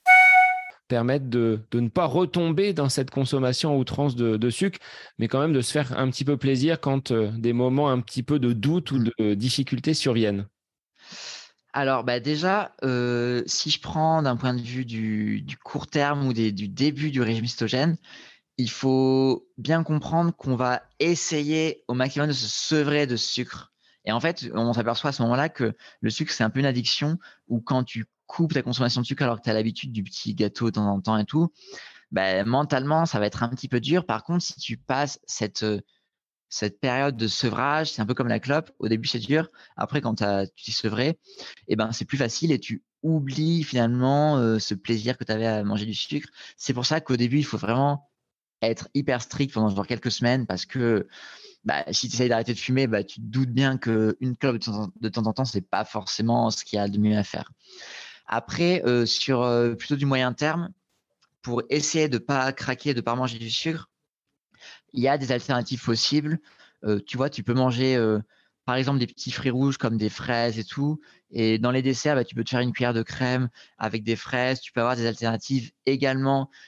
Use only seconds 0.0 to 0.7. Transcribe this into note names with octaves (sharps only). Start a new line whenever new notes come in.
F#5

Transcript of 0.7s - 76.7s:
permettre de, de, ne pas retomber dans cette consommation à outrance de, de, sucre, mais quand même de se faire un petit peu plaisir quand euh, des moments un petit peu de doute ou de difficulté surviennent? Alors, bah déjà, euh, si je prends d'un point de vue du, du court terme ou des, du début du régime cétogène, il faut bien comprendre qu'on va essayer au maximum de se sevrer de sucre. Et en fait, on s'aperçoit à ce moment-là que le sucre, c'est un peu une addiction où quand tu coupes ta consommation de sucre alors que tu as l'habitude du petit gâteau de temps en temps et tout, bah, mentalement, ça va être un petit peu dur. Par contre, si tu passes cette cette période de sevrage, c'est un peu comme la clope. Au début, c'est dur. Après, quand tu t'es sevré, eh ben, c'est plus facile et tu oublies finalement euh, ce plaisir que tu avais à manger du sucre. C'est pour ça qu'au début, il faut vraiment être hyper strict pendant genre quelques semaines parce que bah, si tu essayes d'arrêter de fumer, bah, tu te doutes bien qu'une clope de temps en temps, c'est pas forcément ce qu'il y a de mieux à faire. Après, euh, sur euh, plutôt du moyen terme, pour essayer de pas craquer, de pas manger du sucre, il y a des alternatives possibles. Euh, tu vois, tu peux manger par exemple des petits fruits rouges comme des fraises et tout. Et dans les desserts, bah, tu peux te faire une cuillère de crème avec des fraises. Tu peux avoir des alternatives également.